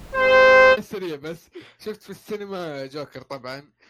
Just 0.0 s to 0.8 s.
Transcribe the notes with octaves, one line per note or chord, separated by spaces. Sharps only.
G#3 C4 G4 C5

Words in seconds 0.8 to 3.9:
السريع بس. شفت في السينما جوكر طبعا